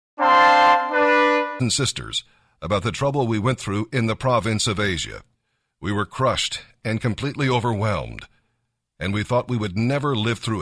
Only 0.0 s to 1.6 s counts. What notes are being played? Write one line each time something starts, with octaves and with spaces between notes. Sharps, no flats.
C4 D4 F5 A5 C6
D4 B4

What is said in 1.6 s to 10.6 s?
and sisters, about the trouble we went through in the province of Asia. We were crushed and completely overwhelmed, and we thought we would never live through